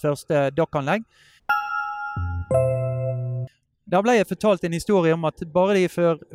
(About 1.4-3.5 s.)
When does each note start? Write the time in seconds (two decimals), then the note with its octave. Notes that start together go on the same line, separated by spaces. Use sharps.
1.49 G#5 E6 F6
2.17 F2
2.51 B2 C5 E5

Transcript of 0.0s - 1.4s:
første dokkanlegg.